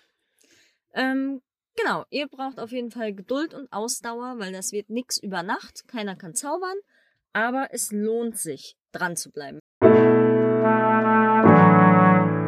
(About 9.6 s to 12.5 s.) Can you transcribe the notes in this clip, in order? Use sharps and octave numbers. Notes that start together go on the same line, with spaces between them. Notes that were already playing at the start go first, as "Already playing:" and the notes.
B2 A3 E4
A3
A3
A2 E3 F#3 D4